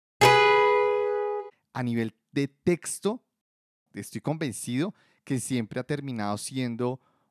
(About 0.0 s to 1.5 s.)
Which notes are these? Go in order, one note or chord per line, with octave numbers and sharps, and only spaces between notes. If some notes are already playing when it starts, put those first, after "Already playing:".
G#4 A4 B4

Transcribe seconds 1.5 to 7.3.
a nivel de texto, estoy convencido que siempre ha terminado siendo